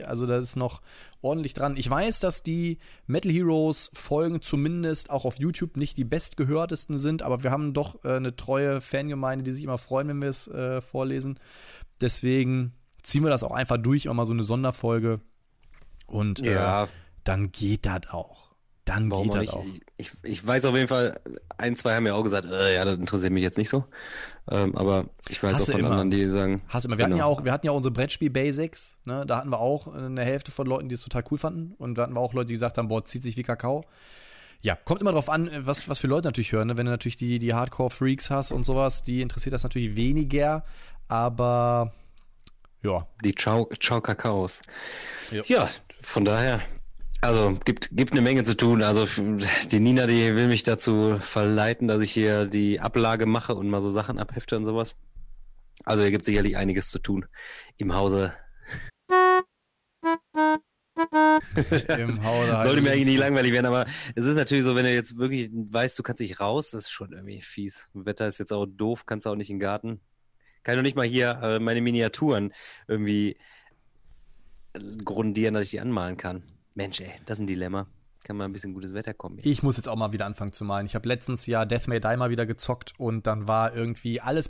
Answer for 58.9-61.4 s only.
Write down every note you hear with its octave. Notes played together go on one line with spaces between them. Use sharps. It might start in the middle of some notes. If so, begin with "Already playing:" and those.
F#4
E4
D#4
E4
D#4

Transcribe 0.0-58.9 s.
Also da ist noch ordentlich dran. Ich weiß, dass die Metal Heroes Folgen zumindest auch auf YouTube nicht die bestgehörtesten sind, aber wir haben doch äh, eine treue Fangemeinde, die sich immer freuen, wenn wir es äh, vorlesen. Deswegen ziehen wir das auch einfach durch, auch mal so eine Sonderfolge. Und äh, ja. dann geht das auch dann Warum geht das auch. Ich, ich, weiß auf jeden Fall, ein, zwei haben ja auch gesagt, äh, ja, das interessiert mich jetzt nicht so. Ähm, aber ich weiß Hast auch von immer. anderen, die sagen. Hast du immer. Wir genau. hatten ja auch, wir hatten ja unsere Brettspiel-Basics, ne? Da hatten wir auch eine Hälfte von Leuten, die es total cool fanden. Und da hatten wir auch Leute, die gesagt haben, boah, zieht sich wie Kakao. Ja, kommt immer drauf an, was, was für Leute natürlich hören. Ne? Wenn du natürlich die, die Hardcore-Freaks hast und sowas, die interessiert das natürlich weniger. Aber ja. Die Ciao, Ciao Kakaos. Ja. ja, von daher, also gibt, gibt eine Menge zu tun. Also die Nina, die will mich dazu verleiten, dass ich hier die Ablage mache und mal so Sachen abhefte und sowas. Also hier gibt sicherlich einiges zu tun im Hause.